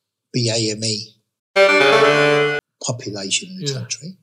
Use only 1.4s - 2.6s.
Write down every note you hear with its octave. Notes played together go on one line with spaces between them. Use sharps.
G3
D4
C#3
A3
D3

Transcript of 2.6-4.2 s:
population in the yeah. country.